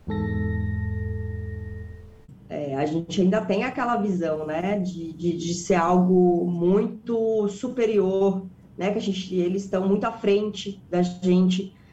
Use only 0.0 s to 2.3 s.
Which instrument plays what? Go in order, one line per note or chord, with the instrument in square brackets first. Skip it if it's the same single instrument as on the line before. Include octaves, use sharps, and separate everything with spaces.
[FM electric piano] E2 G#2 A4 A#6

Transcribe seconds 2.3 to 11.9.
É, a gente ainda tem aquela visão, né, de, de, de, ser algo muito superior, né, que a gente, eles estão muito à frente da gente.